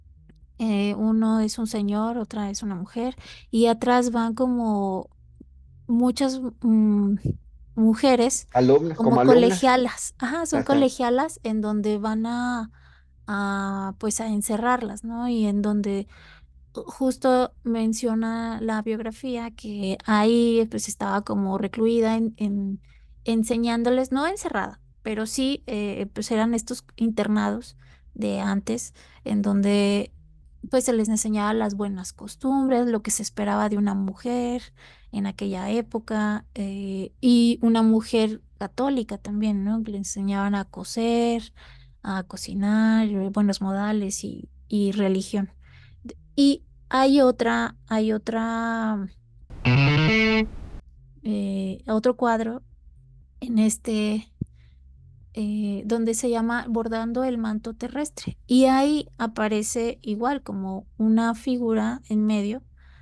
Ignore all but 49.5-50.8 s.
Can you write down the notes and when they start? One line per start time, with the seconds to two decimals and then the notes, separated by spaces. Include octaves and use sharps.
49.66 B2
49.77 C#3
49.87 D3
49.97 D#3
50.08 A3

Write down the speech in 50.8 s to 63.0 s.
eh, otro cuadro en este, eh, donde se llama Bordando el manto terrestre. Y ahí aparece igual como una figura en medio